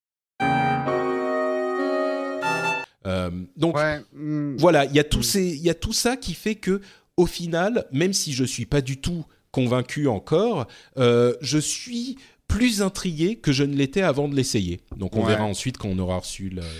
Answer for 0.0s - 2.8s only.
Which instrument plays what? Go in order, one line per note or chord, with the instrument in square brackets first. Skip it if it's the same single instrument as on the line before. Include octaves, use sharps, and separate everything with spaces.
[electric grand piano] E2 C#3 A#3 [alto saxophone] G5
[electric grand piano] C4 F#4 C#6 [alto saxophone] A#4 [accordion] D#5
[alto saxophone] C#4
[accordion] C3 E3 [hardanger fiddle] A5 [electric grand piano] F6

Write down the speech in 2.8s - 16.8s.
Euh, donc Ouais, hmm, voilà, il y a tout ces, il y a tout ça qui fait que au final, même si je suis pas du tout convaincu encore, euh, je suis plus intrigué que je ne l'étais avant de l'essayer. Donc on Ouais. verra ensuite quand on aura reçu le.